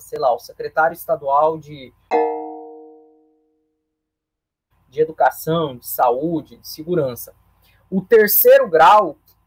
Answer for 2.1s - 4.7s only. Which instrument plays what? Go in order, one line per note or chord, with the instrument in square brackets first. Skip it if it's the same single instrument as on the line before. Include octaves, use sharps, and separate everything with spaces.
[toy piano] D#4 A#4 D#5 F5 F#5 A#5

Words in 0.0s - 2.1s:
sei lá, o secretário estadual de,